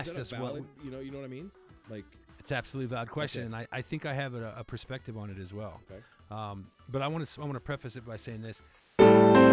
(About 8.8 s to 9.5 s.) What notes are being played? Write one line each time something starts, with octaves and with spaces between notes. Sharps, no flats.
A2 G3 A4
C4 C5